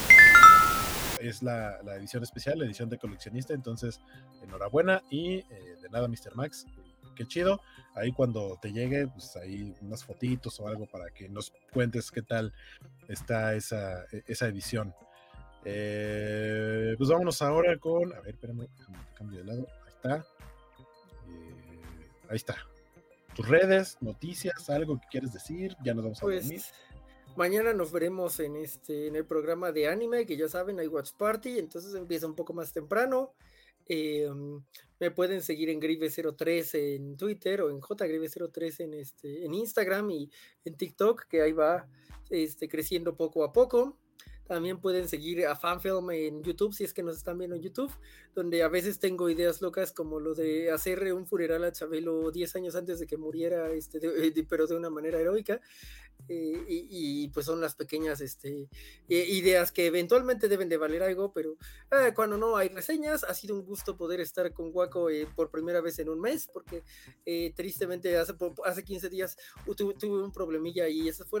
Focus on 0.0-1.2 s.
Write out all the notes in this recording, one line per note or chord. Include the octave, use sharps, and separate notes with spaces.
C7
A6
C7
F6
E6